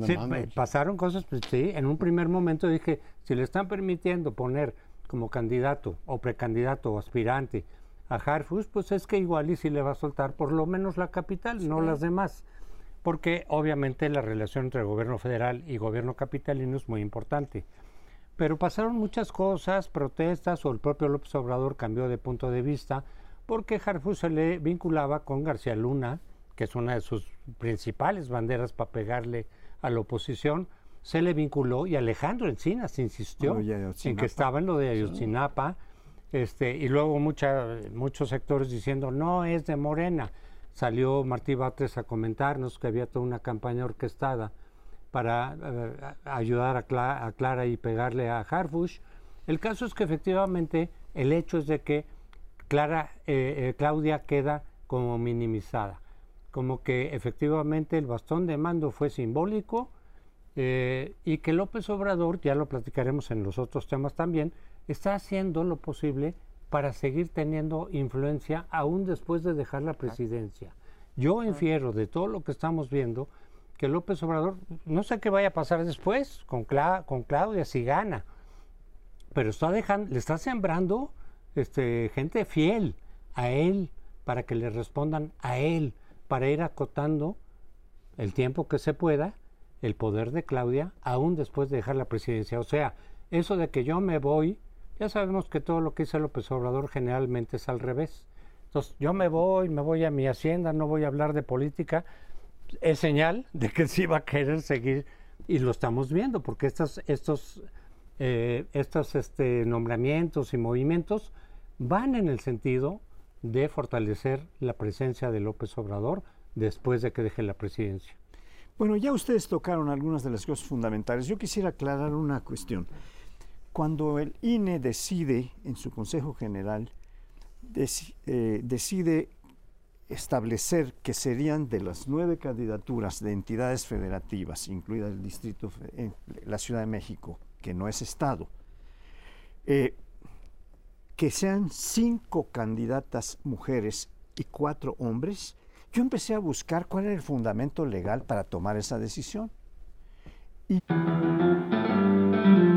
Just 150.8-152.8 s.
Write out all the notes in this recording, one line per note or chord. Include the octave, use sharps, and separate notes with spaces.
E2 E3
E2 E3
E2 E3
F2 F3
A2 A3
A3
G2 G3
A3
G3
F3